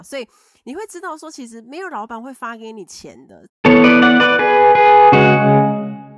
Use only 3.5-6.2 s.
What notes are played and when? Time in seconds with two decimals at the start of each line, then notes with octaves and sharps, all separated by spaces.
3.65 E3 B3 A4 C#5
3.84 B4 D5
4.02 D5 F#5
4.20 B4 D5
4.39 G#4 B4
4.75 G#4 B4
5.12 C#3 G#3 F#4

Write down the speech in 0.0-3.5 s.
所以你会知道说，其实没有老板会发给你钱的。